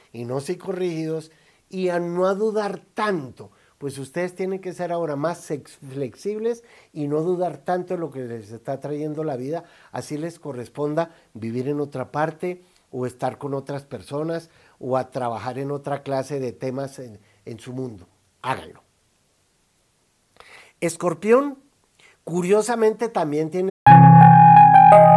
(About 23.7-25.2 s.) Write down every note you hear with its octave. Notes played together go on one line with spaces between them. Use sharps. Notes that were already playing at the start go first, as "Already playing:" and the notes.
C3 E3 G#5
G5
G#5
G5
D#5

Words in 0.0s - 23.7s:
y no psicorrígidos y a no dudar tanto. Pues ustedes tienen que ser ahora más flexibles y no dudar tanto de lo que les está trayendo la vida, así les corresponda vivir en otra parte o estar con otras personas o a trabajar en otra clase de temas en, en su mundo. Háganlo. Escorpión, curiosamente también tiene